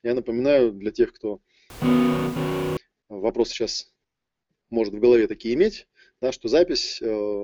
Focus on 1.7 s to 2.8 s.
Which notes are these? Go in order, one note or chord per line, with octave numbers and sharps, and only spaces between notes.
D#3 F#3 B3 C#4 F#4 A#4
D#3 F#3 C#4 F#4 A#4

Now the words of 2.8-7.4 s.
вопросы сейчас может в голове такие иметь, да, что запись, э,